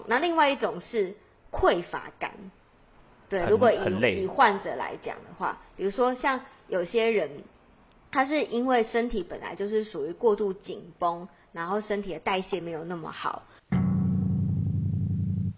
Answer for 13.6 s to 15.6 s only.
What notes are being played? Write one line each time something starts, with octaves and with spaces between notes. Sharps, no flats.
G#1 F#2 C3 F#3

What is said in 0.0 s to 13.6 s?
那另外一种是匮乏感，对。如果以以患者来讲的话，比如说像有些人，他是因为身体本来就是属于过度紧绷，然后身体的代谢没有那么好，